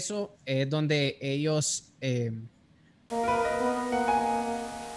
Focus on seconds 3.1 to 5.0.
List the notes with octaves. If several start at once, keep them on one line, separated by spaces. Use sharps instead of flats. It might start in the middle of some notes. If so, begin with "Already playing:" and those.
Already playing: A#3 D#5
A#4
B4
D#5
B3
A#3 F#5
G#5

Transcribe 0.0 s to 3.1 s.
eso es donde ellos, eh,